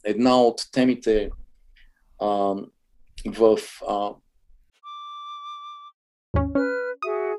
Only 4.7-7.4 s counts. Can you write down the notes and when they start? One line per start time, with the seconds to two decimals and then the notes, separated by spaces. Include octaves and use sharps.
4.83 D6
6.34 G#1 D#2 C#4
6.55 C#4 B4 F6
7.02 F#4 G#4 E5 D#6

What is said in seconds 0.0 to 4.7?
Една от темите а, в, а,